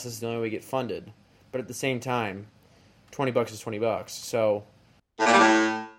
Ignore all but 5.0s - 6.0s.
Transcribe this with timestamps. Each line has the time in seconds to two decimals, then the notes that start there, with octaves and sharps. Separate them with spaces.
5.19 A2
5.26 A#2
5.32 G3
5.38 A2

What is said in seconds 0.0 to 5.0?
This is the only way we get funded." But at the same time, twenty bucks is twenty bucks. So,